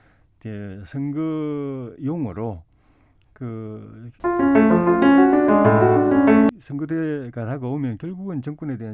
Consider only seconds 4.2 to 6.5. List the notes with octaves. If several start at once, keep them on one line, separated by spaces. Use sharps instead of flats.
F4
C#4
A3
F3
F4
C#4
F#4
D4
G#3
A2
F#4
D4
C#4
A3